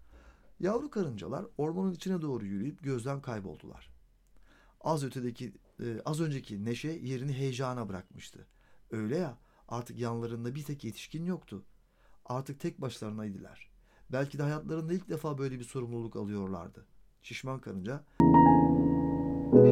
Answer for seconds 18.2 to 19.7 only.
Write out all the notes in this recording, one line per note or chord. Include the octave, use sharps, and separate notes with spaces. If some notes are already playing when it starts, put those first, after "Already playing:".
Already playing: E2 C#3 E3 A#3 A#5
A#5
G#5
B2 G#3 B3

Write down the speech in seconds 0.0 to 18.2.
Yavru karıncalar ormanın içine doğru yürüyüp gözden kayboldular. Az ötedeki e, az önceki neşe yerini heyecana bırakmıştı. Öyle ya artık yanlarında bir tek yetişkin yoktu. Artık tek başlarınaydılar. Belki de hayatlarında ilk defa böyle bir sorumluluk alıyorlardı. Şişman karınca